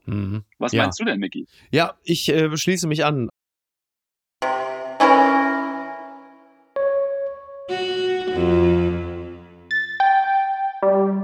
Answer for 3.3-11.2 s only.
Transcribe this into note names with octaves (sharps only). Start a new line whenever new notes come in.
C3
E3 C#4 E4 A#4
C#5
F#4
F2
A6
G5
G3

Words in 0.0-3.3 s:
Mhm. Was ja. meinst du denn, Micky? Ja, ich äh, schließe mich an.